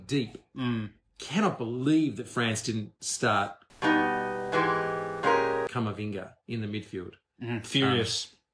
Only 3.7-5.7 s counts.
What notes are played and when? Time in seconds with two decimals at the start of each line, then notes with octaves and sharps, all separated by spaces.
3.82 B2 G3 B3 D#4
4.52 G#2 E3 G#3 B3 G4
5.23 A#2 G#3 C#4 G4 A#4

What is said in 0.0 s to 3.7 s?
deep. Mm. Cannot believe that France didn't start